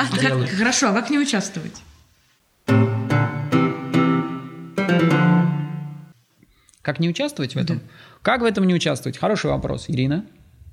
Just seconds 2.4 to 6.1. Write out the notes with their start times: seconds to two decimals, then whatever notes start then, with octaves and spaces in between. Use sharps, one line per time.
2.68 A2 C3
3.10 A#2 D3
3.52 C3 E3
3.94 C3 E3
4.78 G3
4.89 F3
4.99 E3
5.10 D3 F3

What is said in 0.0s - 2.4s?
А как- сделают. хорошо, а как не участвовать?